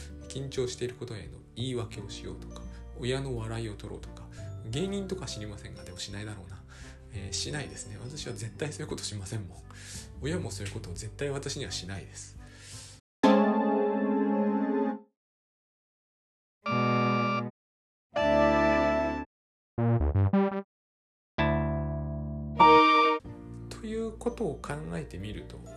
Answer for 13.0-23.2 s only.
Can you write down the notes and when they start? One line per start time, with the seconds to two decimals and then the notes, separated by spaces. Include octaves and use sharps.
13.23 G#3 A3 C4 C#4 G#4 A5
16.66 B2 G#3 D5 D6 F6
18.16 D2 C4 D4 E4 D5 E5 A5
19.78 A#2
20.00 D2
20.15 G2
20.33 G3
20.51 G3
21.38 D2 E4 A5
22.60 D#4 A#4 A#5 D6